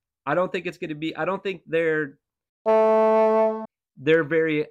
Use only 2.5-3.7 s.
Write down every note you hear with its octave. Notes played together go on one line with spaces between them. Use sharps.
A3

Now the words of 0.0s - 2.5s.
I don't think it's going to be. I don't think they're